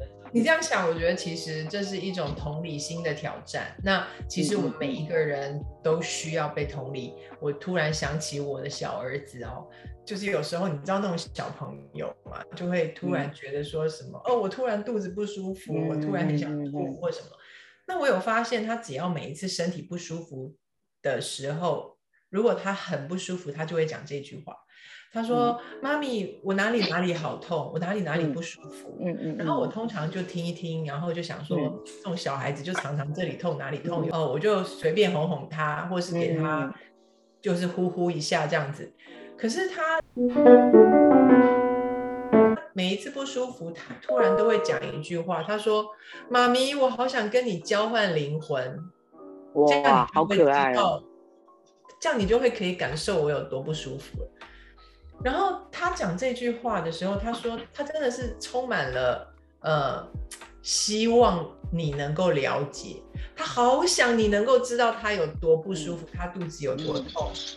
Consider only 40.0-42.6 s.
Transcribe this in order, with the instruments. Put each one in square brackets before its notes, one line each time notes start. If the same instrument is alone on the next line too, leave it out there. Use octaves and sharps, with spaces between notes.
[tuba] B3
[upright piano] D4
[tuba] B3
[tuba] A3 [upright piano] F#4
[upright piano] D4
C4
B3
A3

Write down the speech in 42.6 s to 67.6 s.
每一次不舒服，他突然都会讲一句话，他说：“妈咪，我好想跟你交换灵魂。”哇，好可爱哦！这样你就会可以感受我有多不舒服了。然后他讲这句话的时候，他说他真的是充满了呃希望你能够了解，他好想你能够知道他有多不舒服，他肚子有多痛。